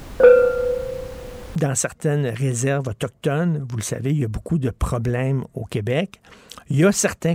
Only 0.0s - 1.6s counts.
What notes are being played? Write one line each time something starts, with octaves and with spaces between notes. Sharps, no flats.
B4 C5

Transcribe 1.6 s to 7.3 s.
dans certaines réserves autochtones. Vous le savez, il y a beaucoup de problèmes au Québec. Il y a certains